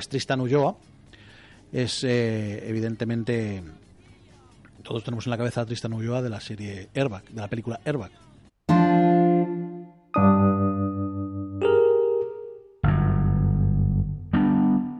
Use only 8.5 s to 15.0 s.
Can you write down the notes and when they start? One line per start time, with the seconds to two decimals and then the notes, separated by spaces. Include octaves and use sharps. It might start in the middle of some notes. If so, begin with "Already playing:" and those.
8.69 F3 D4 F4
10.14 G2 D4 D#6
11.62 G4 G#4 A#4
12.83 G1 F#2
14.33 G3 B3 D4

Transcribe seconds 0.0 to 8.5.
Es Tristan Ulloa, es eh, evidentemente todos tenemos en la cabeza a Tristan Ulloa de la serie Airbag, de la película Airbag.